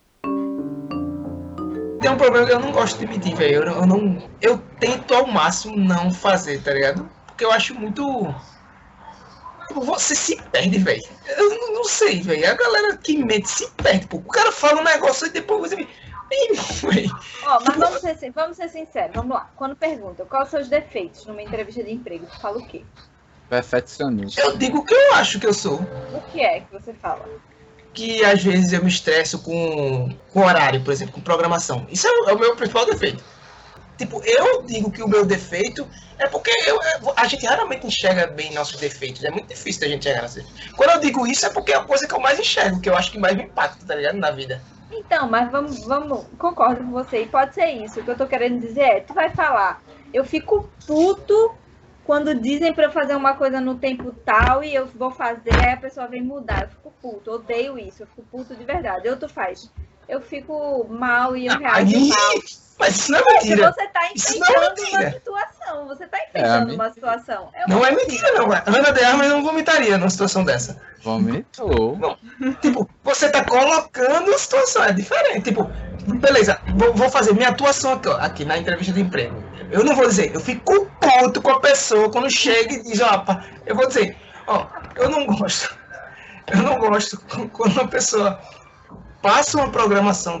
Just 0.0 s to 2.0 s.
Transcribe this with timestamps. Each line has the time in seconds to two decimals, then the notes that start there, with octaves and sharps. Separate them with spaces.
0.24 G3 C#4
0.58 D3
0.91 F2 D4
1.25 F2
1.58 F#3 D#4
1.75 A4